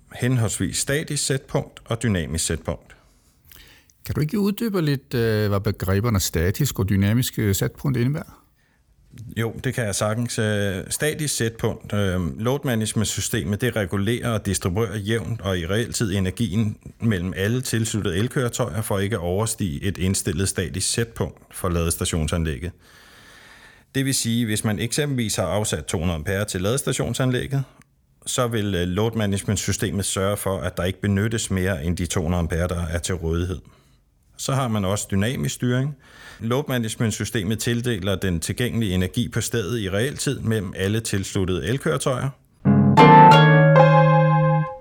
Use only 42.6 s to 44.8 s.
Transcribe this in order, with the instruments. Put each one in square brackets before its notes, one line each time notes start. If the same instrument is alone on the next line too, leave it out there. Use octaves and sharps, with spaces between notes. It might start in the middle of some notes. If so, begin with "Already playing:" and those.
[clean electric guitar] G2 C#3 G#3
[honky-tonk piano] D3 A#3 [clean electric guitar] D#3 F#3 [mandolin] C4 A5
[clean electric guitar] D#3 [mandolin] C#5 F6
[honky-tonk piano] C5 G#5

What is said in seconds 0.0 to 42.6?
henholdsvis statisk sætpunkt og dynamisk sætpunkt. Kan du ikke uddybe lidt, øh, hvad begreberne statisk og dynamisk øh, sætpunkt indebærer? Jo, det kan jeg sagtens. Øh, statisk sætpunkt, load management systemet, det regulerer og distribuerer jævnt og i realtid energien mellem alle tilsluttede elkøretøjer for ikke at overstige et indstillet statisk sætpunkt for ladestationsanlægget. Det vil sige, hvis man eksempelvis har afsat 200 ampere til ladestationsanlægget, så vil load management systemet sørge for, at der ikke benyttes mere end de 200 ampere, der er til rådighed. Så har man også dynamisk styring. Load management-systemet tildeler den tilgængelige energi på stedet i realtid mellem alle tilsluttede elkøretøjer.